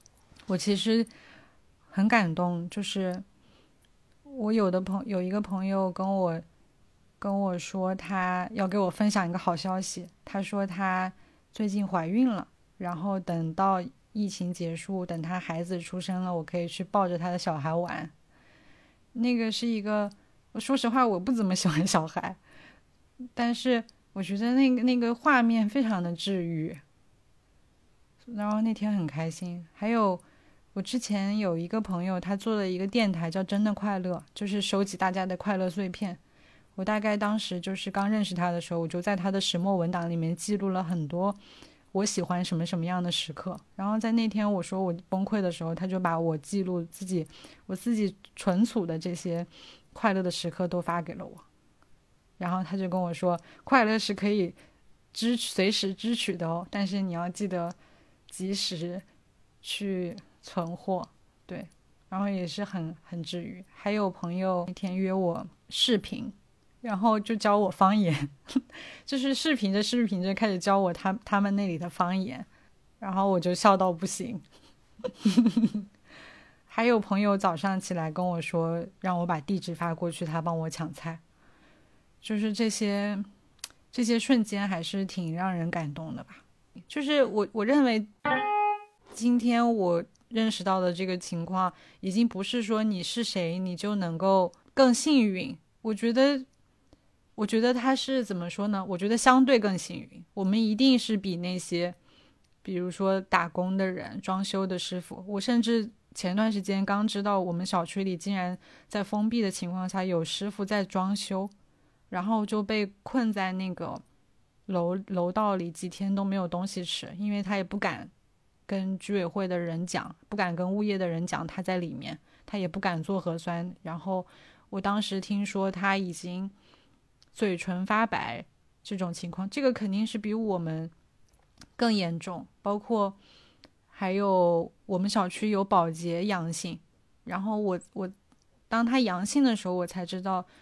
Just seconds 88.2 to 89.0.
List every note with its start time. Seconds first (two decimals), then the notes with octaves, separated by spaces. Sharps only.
88.25 D4
88.31 C4
88.36 G#4